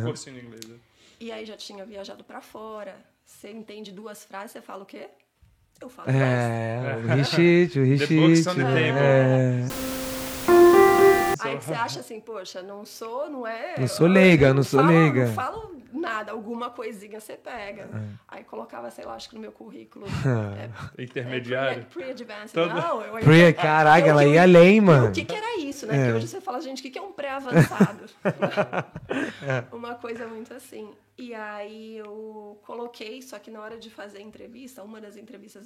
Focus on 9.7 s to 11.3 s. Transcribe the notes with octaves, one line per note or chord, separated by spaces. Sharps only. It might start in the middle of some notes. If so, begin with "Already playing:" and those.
Already playing: C4
F4
G4
G4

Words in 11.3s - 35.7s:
Aí você acha assim, poxa, não sou, não é. Não sou leiga, não sou falo- leiga. Não falo nada, alguma coisinha você pega. É. Aí colocava, sei lá, acho que no meu currículo. é, Intermediário. é, pre- Pre-advanced. Todo- Não, eu Pre, caraca, eu- ela eu- ia além, mano. O que, que era isso, né? Porque É. hoje você fala, gente, o que, que é um pré-avançado? Uma coisa muito assim. E aí eu coloquei, só que na hora de fazer a entrevista, uma das entrevistas